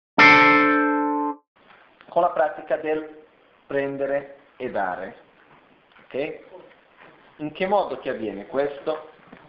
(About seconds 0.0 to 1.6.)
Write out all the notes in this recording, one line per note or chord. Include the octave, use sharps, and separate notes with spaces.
D4 A4 C5 D5